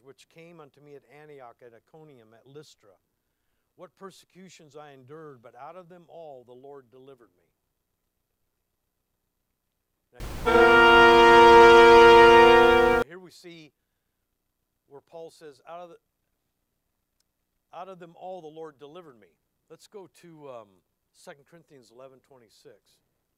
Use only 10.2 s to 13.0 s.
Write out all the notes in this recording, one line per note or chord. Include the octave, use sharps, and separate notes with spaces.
A#3 B3 F4 A#4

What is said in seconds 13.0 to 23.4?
here we see where Paul says, out of, the, out of them all the Lord delivered me. Let's go to um, 2 Corinthians 11 26.